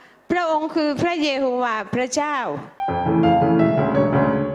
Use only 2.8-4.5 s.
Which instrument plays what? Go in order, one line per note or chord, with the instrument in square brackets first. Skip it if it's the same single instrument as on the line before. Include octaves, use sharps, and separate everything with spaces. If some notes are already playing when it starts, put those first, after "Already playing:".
Already playing: [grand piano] G5
F2
C#3 E3 A3
F2 F5
C#3 E3 A3
E1 E5
D2 C#3
E1 C#5
D2 C#3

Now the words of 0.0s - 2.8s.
พระองค์คือพระเยโฮวาห์พระเจ้า